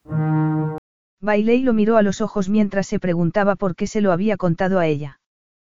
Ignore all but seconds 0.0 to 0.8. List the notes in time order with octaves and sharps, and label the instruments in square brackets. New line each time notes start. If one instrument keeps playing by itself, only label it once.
[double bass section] D#3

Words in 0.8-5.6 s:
Bailey lo miró a los ojos mientras se preguntaba por qué se lo había contado a ella.